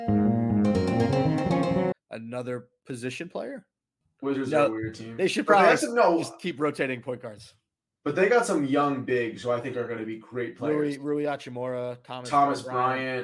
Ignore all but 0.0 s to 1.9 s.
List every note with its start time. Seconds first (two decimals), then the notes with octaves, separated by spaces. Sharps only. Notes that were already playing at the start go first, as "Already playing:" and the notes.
Already playing: A#3
0.08 G#2
0.25 A#2
0.50 G#2
0.65 C4
0.75 F#2 A#3
0.87 A#2 C4
1.00 A#3
1.09 C#3 C4
1.25 D#3
1.38 C4
1.46 F#3
1.50 F3 C#4
1.63 C4
1.71 F3
1.76 F#3